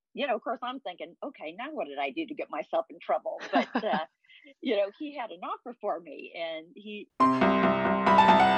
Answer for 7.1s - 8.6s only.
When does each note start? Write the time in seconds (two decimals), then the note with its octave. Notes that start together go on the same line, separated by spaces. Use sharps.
7.20 C3 C6
7.41 C2
7.63 C2
7.85 C2
8.06 C2 B5
8.18 A5
8.28 C2 A5
8.40 F#5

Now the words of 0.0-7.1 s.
you know, of course, I'm thinking, okay, now what did I do to get myself in trouble? But, uh, you know, he had an offer for me, and he,